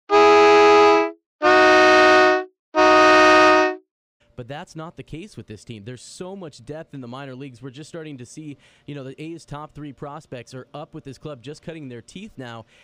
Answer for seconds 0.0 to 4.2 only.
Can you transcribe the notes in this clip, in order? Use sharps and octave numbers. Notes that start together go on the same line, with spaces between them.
E4 G#4
D#4 F#4
D#4 F#4